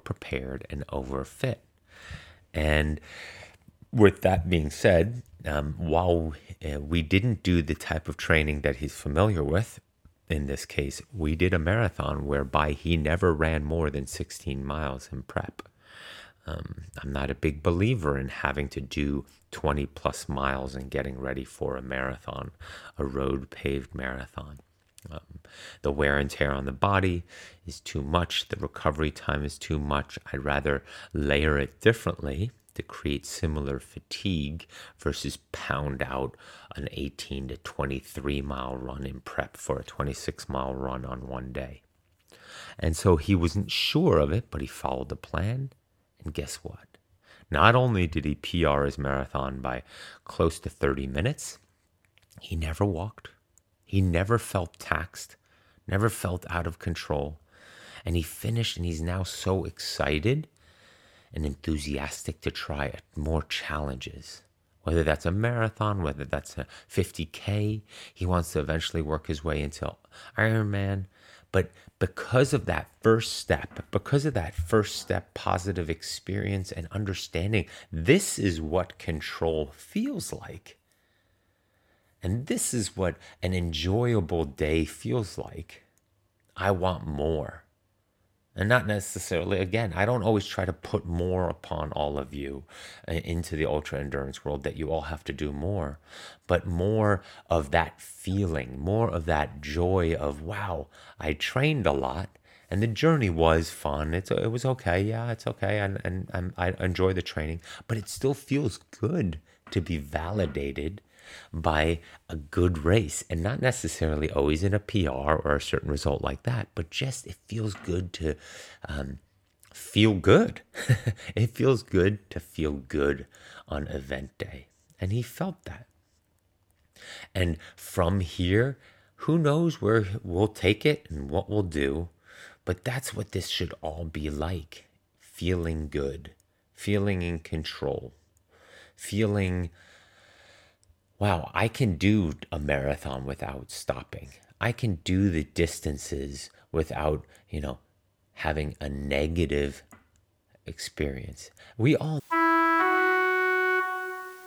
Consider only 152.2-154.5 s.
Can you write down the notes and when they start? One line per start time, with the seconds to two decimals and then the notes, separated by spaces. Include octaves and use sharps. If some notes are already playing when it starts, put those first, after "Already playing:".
152.31 E4
152.79 F#4